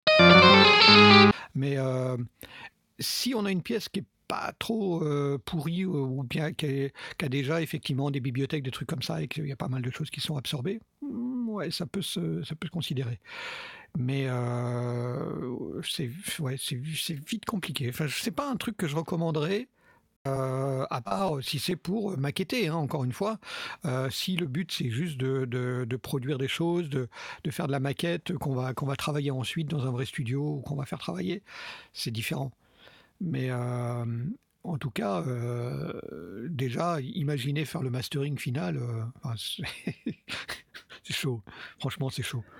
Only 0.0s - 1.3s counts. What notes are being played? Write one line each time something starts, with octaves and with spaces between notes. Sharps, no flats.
D#5
F2 F3 D5
F#2 F#3 D5
F#3 C5
G2 G3 A4
G#4
A4
G#2 G#3
G#4
G4